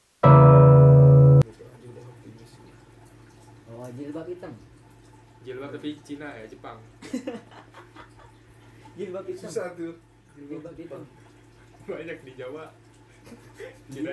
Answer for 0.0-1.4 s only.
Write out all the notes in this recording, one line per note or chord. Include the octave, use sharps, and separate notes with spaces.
E2 C#3 A#3 B4 D5 E5